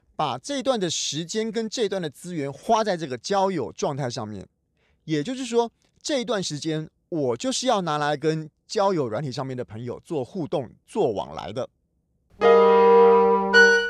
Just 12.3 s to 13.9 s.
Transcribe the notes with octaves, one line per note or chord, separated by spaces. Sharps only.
G3 G#4 A#4 D#5 F5
A#4 F#6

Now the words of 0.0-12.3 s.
把这段的时间跟这段的资源花在这个交友状态上面，也就是说，这一段时间我就是要拿来跟交友软体上面的朋友做互动、做往来的。